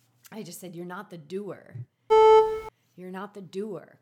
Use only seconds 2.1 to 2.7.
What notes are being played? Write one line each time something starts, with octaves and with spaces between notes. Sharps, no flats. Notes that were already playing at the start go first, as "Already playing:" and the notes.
Already playing: A4